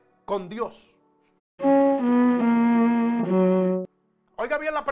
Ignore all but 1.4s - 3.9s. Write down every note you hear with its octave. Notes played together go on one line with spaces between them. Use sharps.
C#4
B3
A#3
F#3